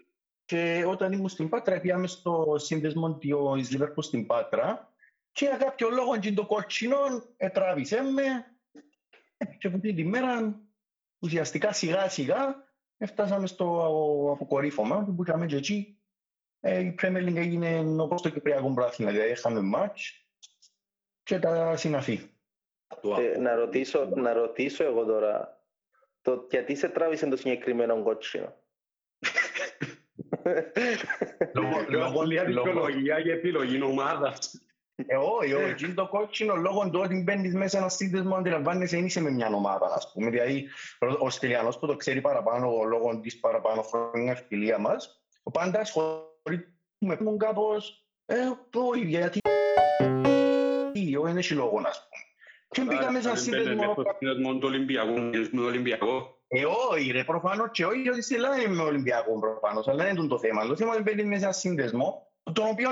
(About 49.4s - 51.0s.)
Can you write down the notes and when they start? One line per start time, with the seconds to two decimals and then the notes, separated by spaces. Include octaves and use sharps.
49.45 G#4 D5
49.77 F#5
50.00 C3
50.25 C#4 B4